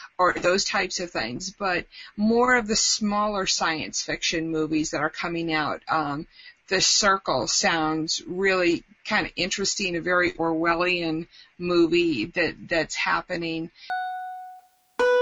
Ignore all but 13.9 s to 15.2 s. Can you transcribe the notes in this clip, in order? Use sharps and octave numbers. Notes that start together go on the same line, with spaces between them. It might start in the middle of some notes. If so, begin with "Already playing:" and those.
Already playing: F#5
B4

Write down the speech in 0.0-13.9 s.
or those types of things, but more of the smaller science fiction movies that are coming out. Um, the Circle sounds really kind of interesting, a very Orwellian movie that that's happening.